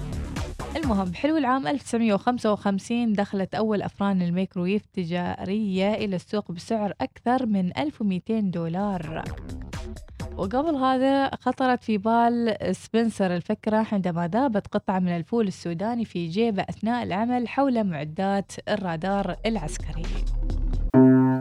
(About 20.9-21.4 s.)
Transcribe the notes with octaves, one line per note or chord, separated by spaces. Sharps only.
C3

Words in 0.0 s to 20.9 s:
المهم حلو العام 1955 دخلت أول أفران الميكروويف تجارية إلى السوق بسعر أكثر من 1200 دولار. وقبل هذا خطرت في بال سبنسر الفكرة عندما ذابت قطعة من الفول السوداني في جيبه أثناء العمل حول معدات الرادار العسكري.